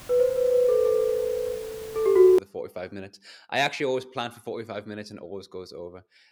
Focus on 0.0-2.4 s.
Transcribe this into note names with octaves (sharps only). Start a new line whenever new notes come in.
B4
C5
B4
B4
A4
A4
A4
G4
F#4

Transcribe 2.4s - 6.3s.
the forty-five minutes. I actually always plan for forty-five minutes and always goes over.